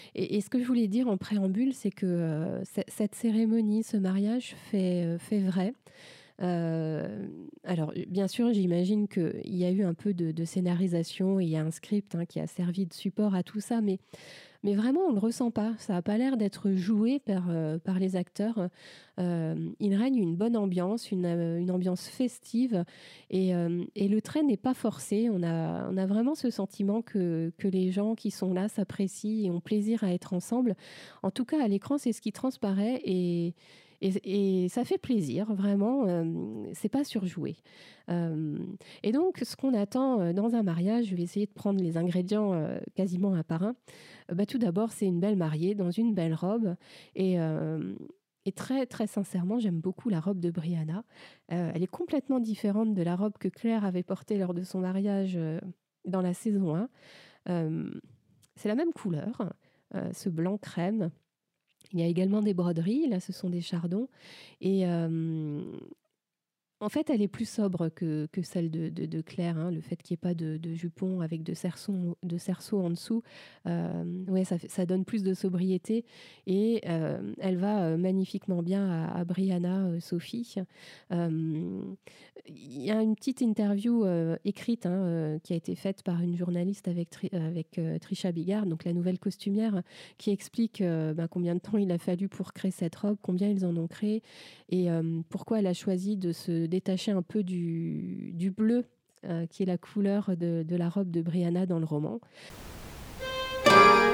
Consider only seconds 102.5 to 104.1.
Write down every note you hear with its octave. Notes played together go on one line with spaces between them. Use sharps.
C5
G3 A#3 G#4 D5 D7